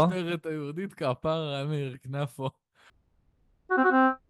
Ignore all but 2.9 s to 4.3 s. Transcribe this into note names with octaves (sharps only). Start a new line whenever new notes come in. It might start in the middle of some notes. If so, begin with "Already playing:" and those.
F#4
C4
F#4
C4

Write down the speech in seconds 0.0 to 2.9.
במחתרת היהודית כפרה מאיר כנפו.